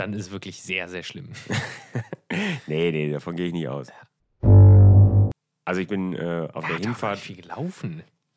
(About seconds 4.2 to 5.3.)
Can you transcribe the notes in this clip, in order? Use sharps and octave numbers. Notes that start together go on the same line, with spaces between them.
G1
G#1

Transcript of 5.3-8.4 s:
Also ich bin äh, auf der Hat doch Hinfahrt, viel gelaufen.